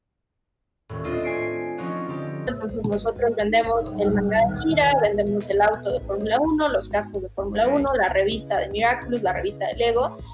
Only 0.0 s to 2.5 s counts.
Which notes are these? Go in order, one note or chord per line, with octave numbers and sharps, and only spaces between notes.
D#1 A2
C4 D4 F4 D#5
G#5 C7 D7
F3 C4 C#4 D#4 F4 F#4
D3 D#4 G4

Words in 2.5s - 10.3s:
Entonces nosotros vendemos el manga de Kira, vendemos el auto de Fórmula 1, los cascos de Fórmula 1, la revista de Miraculous, la revista de Lego,